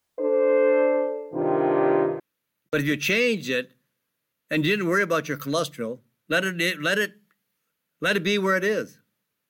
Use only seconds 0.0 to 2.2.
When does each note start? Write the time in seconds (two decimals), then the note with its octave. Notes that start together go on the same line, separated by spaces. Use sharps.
0.19 D4 A4 C5
1.32 G2 C3 D#3 D4 F4 G4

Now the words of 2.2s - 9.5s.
But if you change it and you didn't worry about your cholesterol, let it let it let it be where it is.